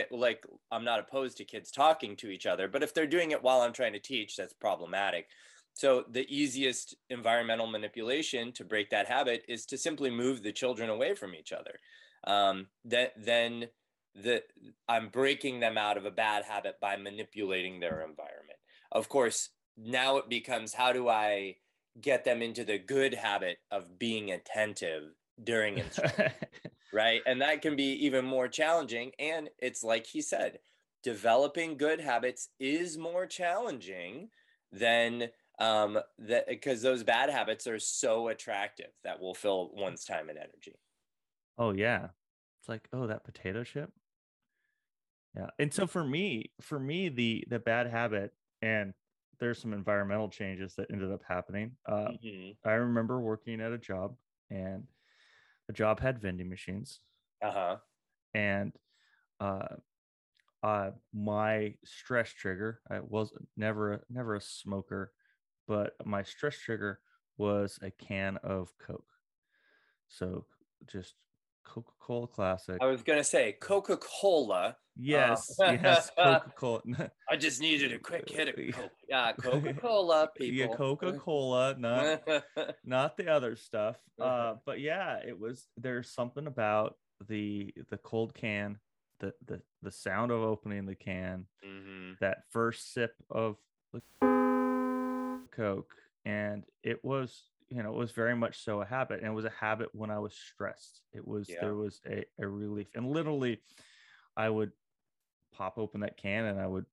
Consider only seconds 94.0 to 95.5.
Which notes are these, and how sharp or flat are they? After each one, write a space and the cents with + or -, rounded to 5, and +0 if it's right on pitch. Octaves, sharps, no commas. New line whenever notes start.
C4 -45 G#4 -10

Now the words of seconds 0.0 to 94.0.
it like I'm not opposed to kids talking to each other, but if they're doing it while I'm trying to teach, that's problematic. So the easiest environmental manipulation to break that habit is to simply move the children away from each other. Um, that then the I'm breaking them out of a bad habit by manipulating their environment. Of course, now it becomes how do I get them into the good habit of being attentive during instruction, right? And that can be even more challenging. And it's like he said, developing good habits is more challenging than um that because those bad habits are so attractive that will fill one's time and energy. oh yeah it's like oh that potato chip yeah and so for me for me the the bad habit and there's some environmental changes that ended up happening uh, Mhm. I remember working at a job and a job had vending machines, Uh-huh. and uh, uh, my stress trigger. I was never a- never a smoker, but my stress trigger was a can of Coke. So just Coca Cola Classic. I was gonna say Coca-Cola. Yes, Uh, yes, Coca Cola. I just needed a quick hit of Coke. Yeah, Coca-Cola, people. yeah, Coca Cola, not not the other stuff. Uh, Uh-huh. but yeah, it was. There's something about the the cold can, the the the sound of opening the can, Mhm. that first sip of the